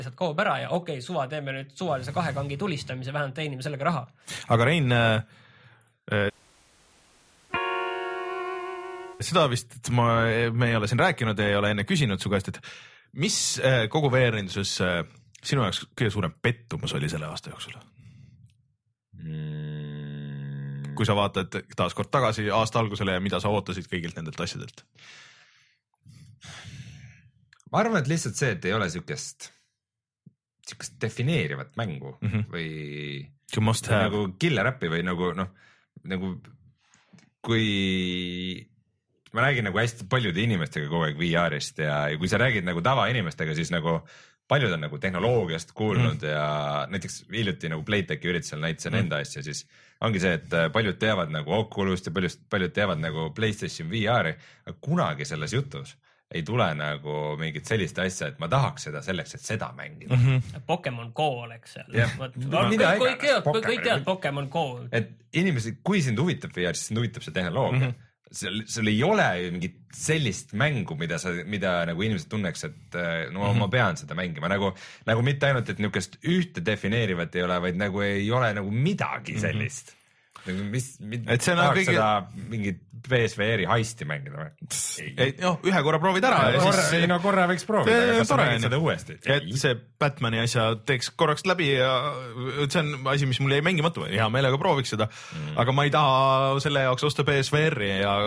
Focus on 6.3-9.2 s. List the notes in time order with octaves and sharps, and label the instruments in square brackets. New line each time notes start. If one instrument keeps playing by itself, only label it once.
[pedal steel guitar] F4 A#4 C#5 [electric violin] F#4